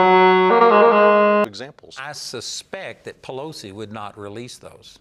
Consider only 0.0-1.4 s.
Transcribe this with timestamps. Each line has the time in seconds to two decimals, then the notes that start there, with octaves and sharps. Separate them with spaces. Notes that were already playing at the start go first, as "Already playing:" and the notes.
Already playing: F#3
0.50 A#3
0.61 A#3
0.70 G#3
0.82 A#3
0.91 G#3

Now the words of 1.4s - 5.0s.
examples. I suspect that Pelosi would not release those.